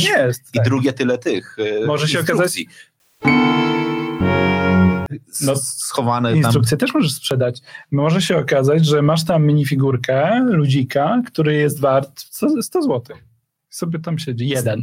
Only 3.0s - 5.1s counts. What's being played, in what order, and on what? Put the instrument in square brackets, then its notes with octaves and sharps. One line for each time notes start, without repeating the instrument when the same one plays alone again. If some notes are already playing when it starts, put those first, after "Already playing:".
[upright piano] D3 C#7 [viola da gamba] D#3 E4 A4 [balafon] B3
[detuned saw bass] F#2 [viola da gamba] C#3 A#4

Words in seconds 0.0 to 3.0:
jest. i drugie tyle tych e, Może się instrukcji